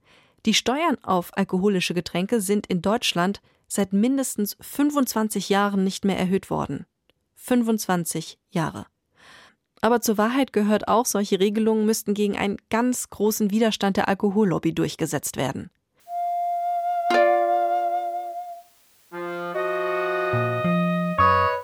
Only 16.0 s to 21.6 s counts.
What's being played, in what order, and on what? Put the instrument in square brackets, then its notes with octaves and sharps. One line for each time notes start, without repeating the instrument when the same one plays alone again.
[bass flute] F5
[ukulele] F4 D5
[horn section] F3
[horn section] F3 F#4 [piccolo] D#5
[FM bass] A#2
F3
[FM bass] F#2 [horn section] B4 C#5 [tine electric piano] C#6 D#6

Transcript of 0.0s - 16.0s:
Die Steuern auf alkoholische Getränke sind in Deutschland seit mindestens 25 Jahren nicht mehr erhöht worden. 25 Jahre. Aber zur Wahrheit gehört auch, solche Regelungen müssten gegen einen ganz großen Widerstand der Alkohollobby durchgesetzt werden.